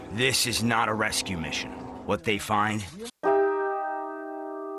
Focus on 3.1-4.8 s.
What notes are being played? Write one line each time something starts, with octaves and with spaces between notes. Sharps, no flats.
D#4 G4 E5